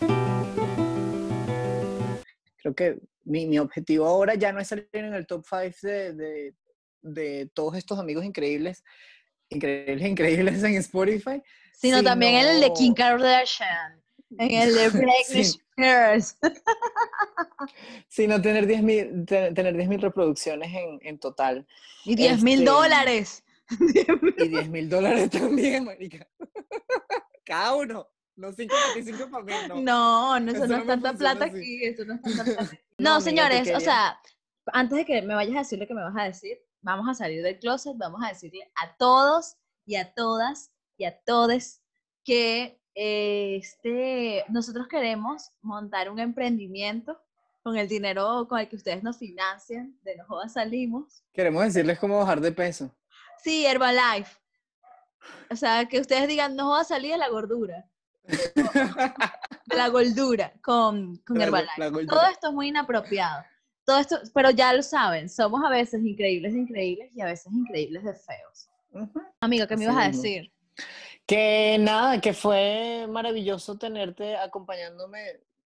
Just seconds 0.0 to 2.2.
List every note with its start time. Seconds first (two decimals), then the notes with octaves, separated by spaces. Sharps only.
0.01 E4
0.08 B2 G4
0.26 G3
0.43 G3
0.57 B2 A4
0.68 G4
0.78 B2 E4
0.96 G3
1.13 G3
1.30 B2
1.48 B2 B3
1.64 G3
1.82 G3
1.99 B2
2.07 B3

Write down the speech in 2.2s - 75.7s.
Creo que mi, mi objetivo ahora ya no es salir en el top 5 de, de, de todos estos amigos increíbles, increíbles, increíbles en Spotify. Sino también el de Kim sino- Kardashian. En el de Britney. Spears. Sí, no tener 10.000 te- tener 10.000 reproducciones en, en total. Y 10 mil Este, dólares. Y 10 mil dólares también, marica. Cada uno. No 55 para mí, no. No, no, eso Eso no es tanta plata así. aquí. Eso no es tanta plata. No, No, señores, o sea, antes de que me vayas a decir lo que me vas a decir, vamos a salir del closet, vamos a decirle a todos y a todas y a todes que eh, este, nosotros queremos montar un emprendimiento con el dinero con el que ustedes nos financian, de No Jodas Salimos. Queremos decirles cómo bajar de peso. Sí, Herbalife. O sea, que ustedes digan, no jodas salir de la gordura, de la gordura con, con La Herbalife. la. Todo esto es muy inapropiado. Todo esto, pero ya lo saben, somos a veces increíbles de increíbles y a veces increíbles de feos. Ujú. Amigo, ¿qué me ibas a decir? Que nada, que fue maravilloso tenerte acompañándome,